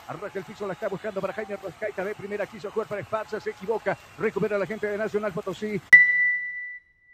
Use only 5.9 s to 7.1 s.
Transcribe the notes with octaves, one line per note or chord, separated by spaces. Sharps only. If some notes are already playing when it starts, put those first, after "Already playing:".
B6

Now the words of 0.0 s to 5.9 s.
Arranca el piso. La está buscando para Jaime Rascaita. De primera quiso jugar para Esparza. Se equivoca. Recupera la gente de Nacional Potosí.